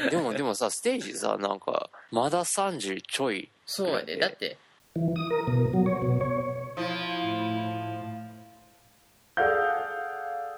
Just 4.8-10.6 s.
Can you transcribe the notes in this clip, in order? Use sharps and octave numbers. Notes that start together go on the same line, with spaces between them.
E3
D#6
A#4
B2
F#3
C#5
B2
C#5
F3 E4
A2
G#4 A4 D5 F5 F#5 G6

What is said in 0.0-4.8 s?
でもでもさステージさなんかまだ30ちょい。そうやで。だって